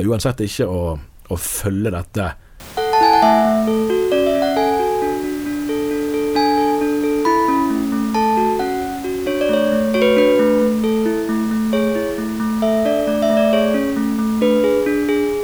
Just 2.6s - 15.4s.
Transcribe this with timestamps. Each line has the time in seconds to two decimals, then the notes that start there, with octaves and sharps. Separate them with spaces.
2.77 A4 F#5
2.93 A5
3.01 E4 G#5
3.13 F#5
3.22 A3 E5
3.45 A3
3.67 A4
3.90 F#4
4.12 C#4 D5
4.26 E5
4.35 C#4
4.42 F#5
4.56 A4 G#5
4.80 F#4
5.02 D4
5.24 D4
5.46 D4
5.69 A4
5.91 D4
6.14 A4
6.35 D4 G#5
6.58 A4
6.81 D4
7.04 A4
7.25 E4 B5
7.48 C#4
7.70 A3
7.92 A3
8.15 A4 A5
8.37 F#4
8.59 C#4 F#5
8.82 C#4
9.04 F#4
9.26 D4 C#5
9.41 D5
9.49 A3 C#5
9.72 A3
9.94 F#4 C#5
10.02 B4
10.17 D4 B4
10.40 A3
10.61 A3
10.84 A4
11.06 E4
11.29 A3
11.51 A3
11.73 G#4 C#5
11.95 E4
12.18 A3
12.40 A3
12.62 A4 E5
12.85 D4 D5
13.07 A3 D5
13.22 E5
13.30 A3
13.37 D5
13.53 G#4 C#5
13.74 C#4
13.97 A3
14.19 A3
14.41 D4 B4
14.64 G#4
14.86 D4
15.09 G#4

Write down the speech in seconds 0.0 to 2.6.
uansett ikke å, å følge dette